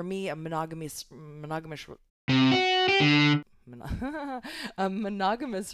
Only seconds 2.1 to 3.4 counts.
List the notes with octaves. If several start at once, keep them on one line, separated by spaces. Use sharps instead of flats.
C3
F#4
G4
D3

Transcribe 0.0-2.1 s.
me a monogamous monogamous